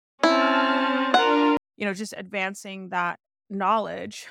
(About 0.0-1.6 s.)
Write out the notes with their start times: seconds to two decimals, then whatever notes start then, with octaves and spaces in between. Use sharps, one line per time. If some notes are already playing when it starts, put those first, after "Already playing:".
0.23 C4 C#4 E4 A5 F6
1.14 D4 F4 A#4 F#5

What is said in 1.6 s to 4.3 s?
you know, just advancing that knowledge.